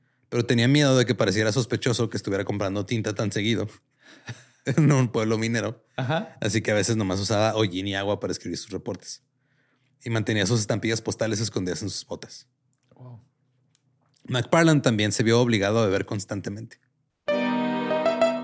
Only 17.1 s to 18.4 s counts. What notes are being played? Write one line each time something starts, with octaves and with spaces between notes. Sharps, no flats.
D#3 G3 B3 D#4 D5
D#5
E5
E5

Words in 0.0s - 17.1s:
pero tenía miedo de que pareciera sospechoso que estuviera comprando tinta tan seguido en un pueblo minero. Ajá. Así que a veces nomás usaba hollín y agua para escribir sus reportes. Y mantenía sus estampillas postales escondidas en sus botas. McParland también se vio obligado a beber constantemente.